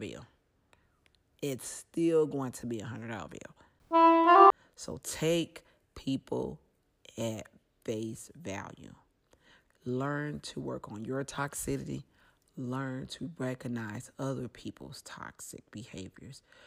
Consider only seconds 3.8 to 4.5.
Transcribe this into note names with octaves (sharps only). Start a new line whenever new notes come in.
E4
F4
G4